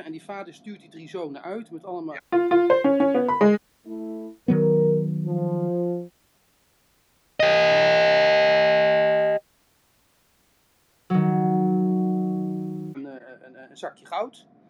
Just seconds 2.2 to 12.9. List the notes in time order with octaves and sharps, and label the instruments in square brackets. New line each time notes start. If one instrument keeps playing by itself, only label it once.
[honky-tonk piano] F4
F4
C5
C#4
C#4
B3
B5
G#3
[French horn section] A3 E4
[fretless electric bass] D#3 F#3 B3 [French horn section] A#4
[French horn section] F3
[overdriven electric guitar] G4 D#5
[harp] D#3 F#3